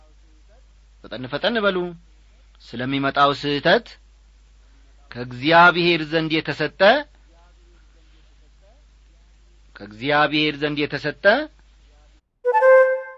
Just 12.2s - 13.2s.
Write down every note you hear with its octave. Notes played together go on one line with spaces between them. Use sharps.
B4
A5
C5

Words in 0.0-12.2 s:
ፈጠን ፈጠን በሉ። ስለሚመጣው ስህተት ከእግዚአብሔር ዘንድ የተሰጠ ከእግዚአብሔር ዘንድ የተሰጠ